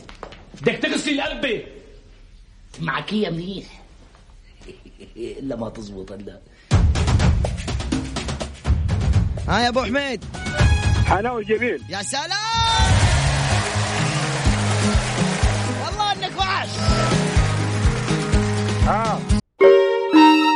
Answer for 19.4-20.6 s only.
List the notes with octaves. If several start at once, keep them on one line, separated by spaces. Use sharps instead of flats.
G4 A#4 C#5
D#4 A#5 B5 E6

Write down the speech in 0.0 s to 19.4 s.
بدك تغسلي القبة معك هي منيح. إلا ما تزبط هلا. ها يا أبو حميد. حلاوه جميل يا سلام! آه.